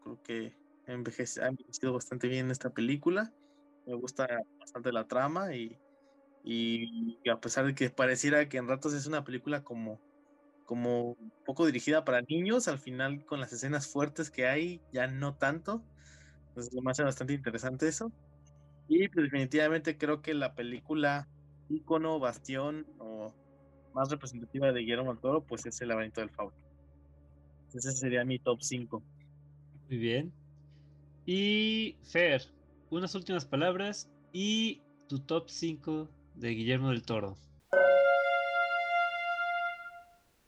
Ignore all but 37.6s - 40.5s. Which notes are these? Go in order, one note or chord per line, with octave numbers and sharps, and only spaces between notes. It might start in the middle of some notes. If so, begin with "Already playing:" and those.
C#5 F5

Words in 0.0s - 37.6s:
Creo que ha envejecido bastante bien esta película. Me gusta bastante la trama y, a pesar de que pareciera que en ratos es una película como, como poco dirigida para niños, al final con las escenas fuertes que hay ya no tanto. Entonces me hace bastante interesante eso. Y pues definitivamente creo que la película ícono, bastión o más representativa de Guillermo del pues es El laberinto del fauno. Ese sería mi top 5. Muy bien. Y Fer, unas últimas palabras y tu top 5 de Guillermo del Toro.